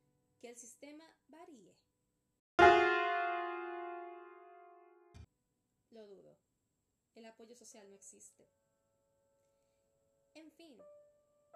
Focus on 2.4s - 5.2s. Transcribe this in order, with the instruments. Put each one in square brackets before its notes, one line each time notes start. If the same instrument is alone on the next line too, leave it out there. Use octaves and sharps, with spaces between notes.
[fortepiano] F4 F#4 G#4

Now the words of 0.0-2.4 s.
que el sistema varíe,